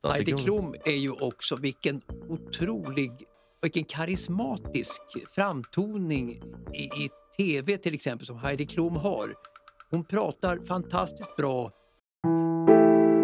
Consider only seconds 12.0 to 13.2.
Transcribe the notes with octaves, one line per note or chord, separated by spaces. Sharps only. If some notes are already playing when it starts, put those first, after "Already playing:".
E3
A3 E4 G4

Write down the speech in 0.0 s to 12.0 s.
Då. Heidi Klum är ju också vilken otrolig, vilken karismatisk framtoning i, i tv till exempel som Heidi Klum har. Hon pratar fantastiskt bra,